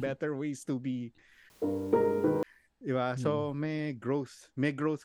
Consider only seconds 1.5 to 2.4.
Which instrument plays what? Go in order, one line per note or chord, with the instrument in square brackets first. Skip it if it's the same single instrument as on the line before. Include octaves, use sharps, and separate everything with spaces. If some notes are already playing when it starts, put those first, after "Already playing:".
[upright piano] G2 A#4
G#3 A#4
D#3 B4